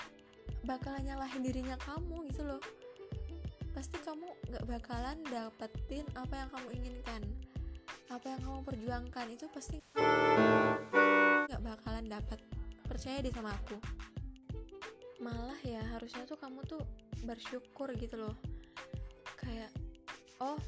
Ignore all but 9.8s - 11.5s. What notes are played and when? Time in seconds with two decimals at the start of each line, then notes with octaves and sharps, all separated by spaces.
9.97 D#2 A#2 D4 A4
10.36 A2 A3
10.93 G3 D4 F#4 A#4 B4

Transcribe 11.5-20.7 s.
gak bakalan dapat percaya deh sama aku. Malah ya harusnya tuh kamu tuh bersyukur gitu loh. Kayak oh